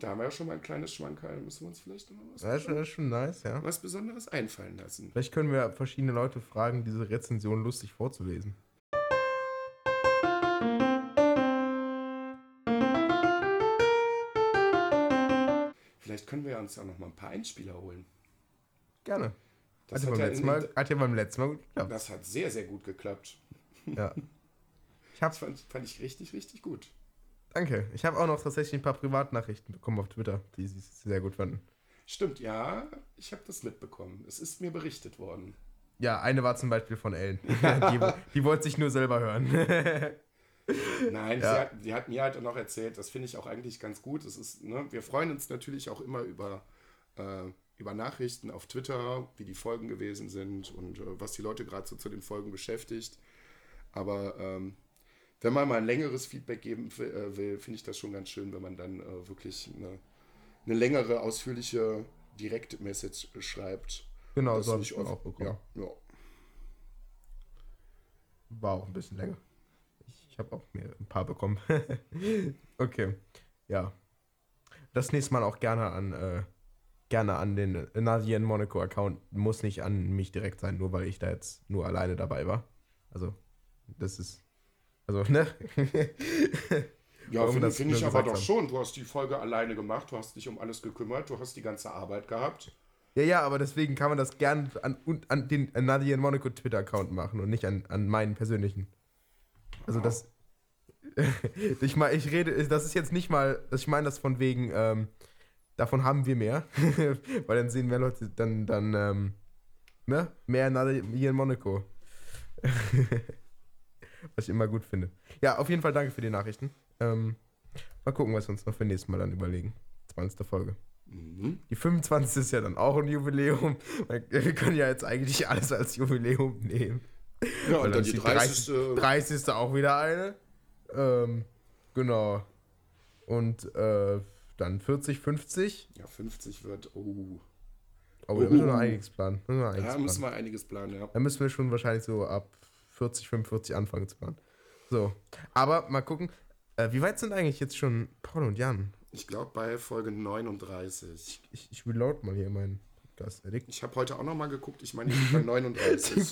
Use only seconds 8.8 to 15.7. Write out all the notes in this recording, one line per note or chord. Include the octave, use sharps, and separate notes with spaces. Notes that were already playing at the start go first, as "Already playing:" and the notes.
D5
C5
C5
C5
F4
F4
A#3
C4
D4
C4
A#3
C4
E4
F4
F4
G4
A4
A#4
A4
G4
F4
D4
C4
C4
D4